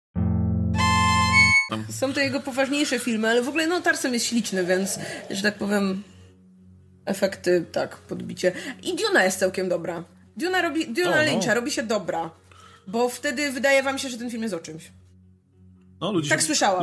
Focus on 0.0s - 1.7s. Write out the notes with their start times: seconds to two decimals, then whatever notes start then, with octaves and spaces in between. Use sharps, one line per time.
0.16 F2 A2
0.76 A5 C6
1.32 C#7